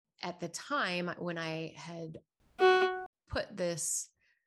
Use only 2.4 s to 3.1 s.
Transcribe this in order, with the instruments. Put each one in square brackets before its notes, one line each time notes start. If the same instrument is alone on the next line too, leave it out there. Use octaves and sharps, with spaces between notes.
[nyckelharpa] F#4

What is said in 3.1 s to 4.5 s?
put this